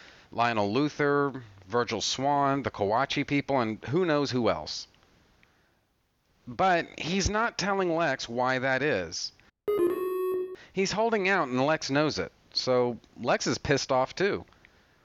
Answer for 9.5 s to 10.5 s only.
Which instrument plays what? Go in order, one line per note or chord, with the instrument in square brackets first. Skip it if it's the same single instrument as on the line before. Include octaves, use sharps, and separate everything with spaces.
[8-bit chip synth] G#4
F4
F#4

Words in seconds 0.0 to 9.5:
Lionel Luthor, Virgil Swann, the Kawatche people, and who knows who else. But he's not telling Lex why that is.